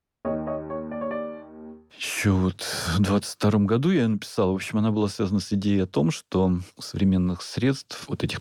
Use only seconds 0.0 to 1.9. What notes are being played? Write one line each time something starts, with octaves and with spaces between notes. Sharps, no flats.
D#2 D#3 C#5 D#5
C#5 D#5
C#5
D5
C#5
D5